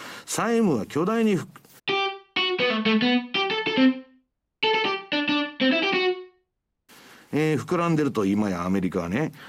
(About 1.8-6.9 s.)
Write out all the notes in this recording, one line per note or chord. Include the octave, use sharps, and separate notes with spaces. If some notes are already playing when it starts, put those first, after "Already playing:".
G4
F#4
B3
A3
A3
B3
G4
A4
A4
C4
A4
A4
G4
D4
D4
C4
E4
G4
F#4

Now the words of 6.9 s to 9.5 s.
えー、膨らんでると、今やアメリカはね。